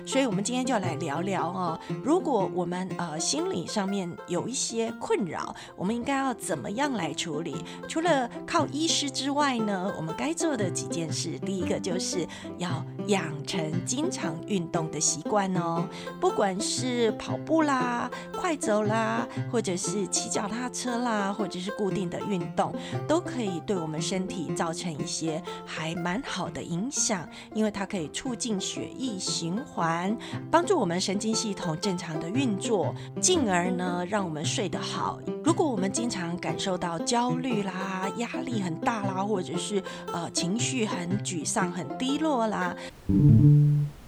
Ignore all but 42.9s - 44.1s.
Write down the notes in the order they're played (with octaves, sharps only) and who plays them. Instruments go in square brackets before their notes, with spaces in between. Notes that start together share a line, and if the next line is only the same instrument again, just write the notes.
[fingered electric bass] G2
D3
A2
D3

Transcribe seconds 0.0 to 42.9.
所以，我们今天就来聊聊哦。如果我们呃心理上面有一些困扰，我们应该要怎么样来处理？除了靠医师之外呢，我们该做的几件事，第一个就是要养成经常运动的习惯哦。不管是跑步啦、快走啦，或者是骑脚踏车啦，或者是固定的运动，都可以对我们身体造成一些还蛮好的影响，因为它可以促进血液循环。环帮助我们神经系统正常的运作，进而呢让我们睡得好，如果我们经常感受到焦虑啦、压力很大啦，或者是呃情绪很沮丧、很低落啦，